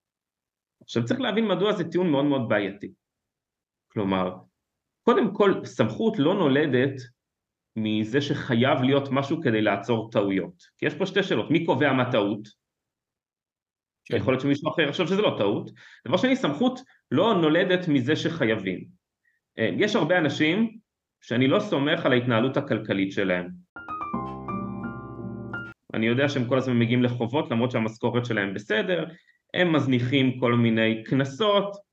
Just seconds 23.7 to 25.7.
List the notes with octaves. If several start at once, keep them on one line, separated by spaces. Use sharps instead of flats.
F6
D#6
D6
C2 C6
A#2 G3 D6
C2 F6
A#2 G3
F6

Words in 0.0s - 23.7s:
עכשיו צריך להבין מדוע זה טיעון מאוד מאוד בעייתי. כלומר, קודם כל סמכות לא נולדת מזה שחייב להיות משהו כדי לעצור טעויות. כי יש פה שתי שאלות, מי קובע מה טעות? כן. יכול להיות שמישהו אחר יחשוב שזה לא טעות. דבר שני, סמכות לא נולדת מזה שחייבים. אה, יש הרבה אנשים שאני לא סומך על ההתנהלות הכלכלית שלהם.